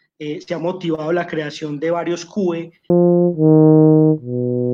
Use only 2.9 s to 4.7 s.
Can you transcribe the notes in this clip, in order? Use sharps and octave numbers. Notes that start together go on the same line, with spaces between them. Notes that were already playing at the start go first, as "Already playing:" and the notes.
Already playing: F3
D#3
B2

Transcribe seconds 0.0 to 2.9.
eh, se ha motivado la creación de varios CUE